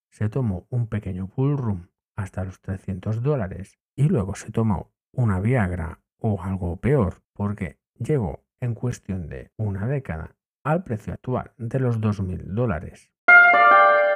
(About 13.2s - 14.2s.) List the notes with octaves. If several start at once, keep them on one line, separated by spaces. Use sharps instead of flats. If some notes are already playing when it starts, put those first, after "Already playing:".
F5
D5
G5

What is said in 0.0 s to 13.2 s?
se tomó un pequeño bull run hasta los 300 dólares y luego se tomó una Viagra o algo peor, porque llegó en cuestión de una década al precio actual de los 2.000 dólares.